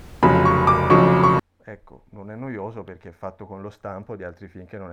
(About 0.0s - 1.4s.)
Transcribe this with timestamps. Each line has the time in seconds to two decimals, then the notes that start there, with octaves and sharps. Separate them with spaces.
0.23 F1 F2 C#3 F#3 B5
0.45 C#6
0.67 D6
0.90 F1 F2 C#3 F#3 C#6
1.23 C#6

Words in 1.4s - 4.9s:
Ecco, non è noioso perché è fatto con lo stampo di altri film che non